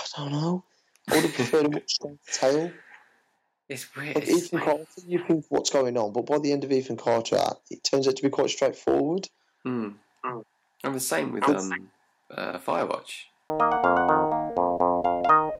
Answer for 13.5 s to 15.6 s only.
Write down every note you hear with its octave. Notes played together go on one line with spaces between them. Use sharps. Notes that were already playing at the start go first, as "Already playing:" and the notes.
Already playing: D#3
A#3 D#5
F#5
F2 F5
F#5
D#3
A#3
F2
F2
F2 F5
F5
D#3 D#5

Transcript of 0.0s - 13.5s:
I don't know. I would have preferred a much stronger tale. It's weird. Like It's Ethan like- Carter, you think what's going on, but by the end of Ethan Carter, it turns out to be quite straightforward. Hmm. And the same with um, uh, Firewatch.